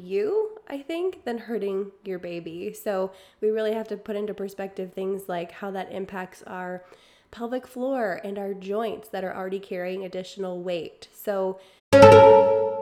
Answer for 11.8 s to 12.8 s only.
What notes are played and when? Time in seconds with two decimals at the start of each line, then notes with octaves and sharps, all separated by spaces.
11.93 C#4
12.02 A4
12.12 A#4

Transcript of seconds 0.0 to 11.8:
you, I think, than hurting your baby. So we really have to put into perspective things like how that impacts our pelvic floor and our joints that are already carrying additional weight. So